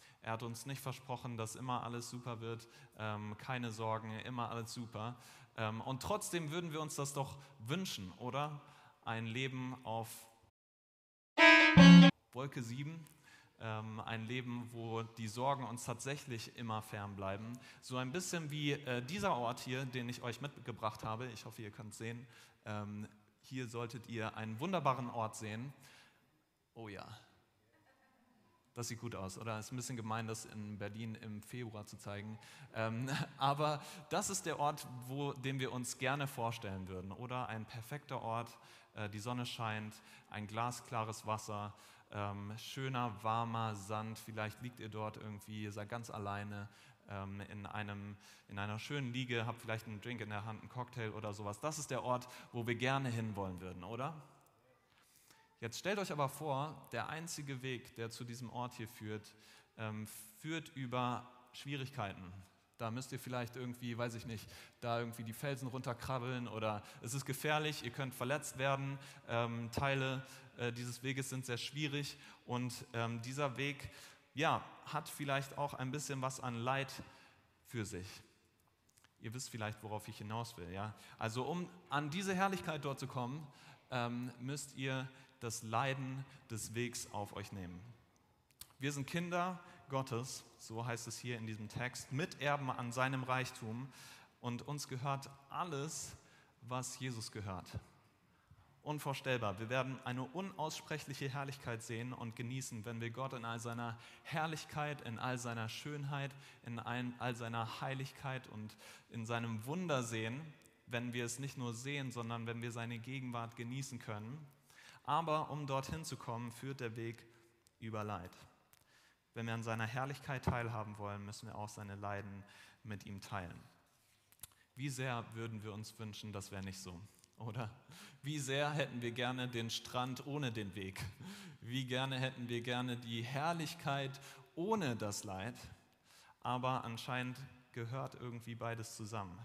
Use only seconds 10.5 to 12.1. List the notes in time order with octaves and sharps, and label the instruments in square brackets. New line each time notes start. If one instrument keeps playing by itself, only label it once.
[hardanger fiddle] D#4 E4
[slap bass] F3 [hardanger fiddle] C#4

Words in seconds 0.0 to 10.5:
Er hat uns nicht versprochen, dass immer alles super wird, ähm, keine Sorgen, immer alles super. Ähm, und trotzdem würden wir uns das doch wünschen, oder? Ein Leben auf